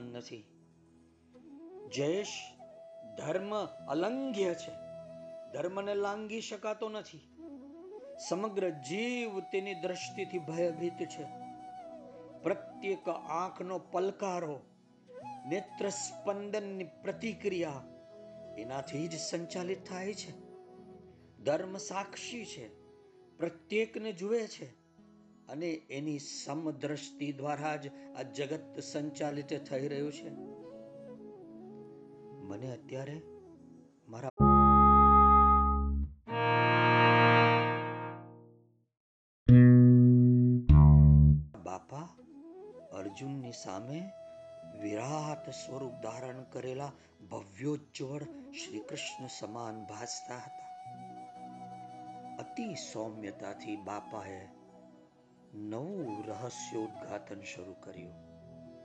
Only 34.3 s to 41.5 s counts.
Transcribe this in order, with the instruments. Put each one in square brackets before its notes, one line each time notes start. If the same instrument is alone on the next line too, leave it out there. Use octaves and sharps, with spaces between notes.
[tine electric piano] C#2 [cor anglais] G#4
[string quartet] A#2 D#3 F3 A#3
[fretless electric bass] B2
D2